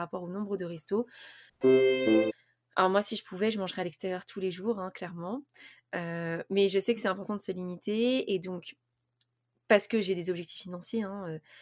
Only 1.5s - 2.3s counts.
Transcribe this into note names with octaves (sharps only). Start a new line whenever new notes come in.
C3 C5
A2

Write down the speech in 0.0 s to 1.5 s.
rapport au nombre de restos.